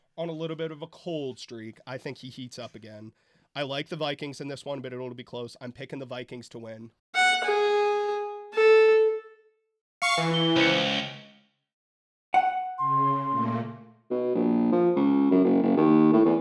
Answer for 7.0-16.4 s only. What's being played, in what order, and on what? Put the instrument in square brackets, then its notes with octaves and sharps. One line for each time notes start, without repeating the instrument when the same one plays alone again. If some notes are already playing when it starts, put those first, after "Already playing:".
[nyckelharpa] F#5
G#4
A4
[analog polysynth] F5 C#6 C7 [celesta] C#7
[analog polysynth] E3
[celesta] E4 G7
[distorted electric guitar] C#2 [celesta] C5 C#7
[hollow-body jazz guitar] F#5
[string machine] C#3 [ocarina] C6
[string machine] A#2 A3 A#3
[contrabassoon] B2
A#1
F3
C#2
F#2
F#1
F#1
D#2
A2
E2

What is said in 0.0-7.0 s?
on a little bit of a cold streak. I think he heats up again. I like the Vikings in this one, but it'll be close. I'm picking the Vikings to win.